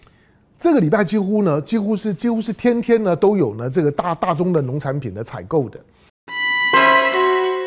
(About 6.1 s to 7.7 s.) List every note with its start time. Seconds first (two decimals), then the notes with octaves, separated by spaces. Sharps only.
6.31 B5
6.73 C#4 C5 E5
7.12 F#4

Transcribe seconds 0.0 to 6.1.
这个礼拜几乎呢，几乎是几乎是天天呢都有呢这个大大宗的农产品的采购的。